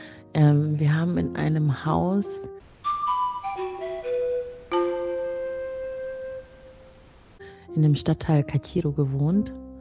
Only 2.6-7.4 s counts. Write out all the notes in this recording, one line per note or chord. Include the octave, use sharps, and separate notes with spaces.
D6
B5
G5
F#4
E5
B4
F4 C5 A5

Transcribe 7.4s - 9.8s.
in dem Stadtteil Kachiro gewohnt.